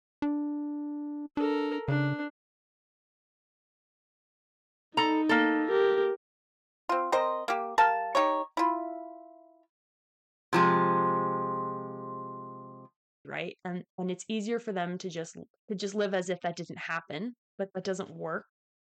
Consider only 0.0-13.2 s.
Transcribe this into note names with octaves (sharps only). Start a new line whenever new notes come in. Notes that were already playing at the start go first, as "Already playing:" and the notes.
D4
D4 A4 A#4
C#3 D4
D#4 A4 A#5
A#3 A4
G4 A#4
C4 F4
C4 A#4 C5 D#5
A#3 G4
G3 A#4 F5 A5
D#4 G4 C#5
E4 F4
C3 F3 G#3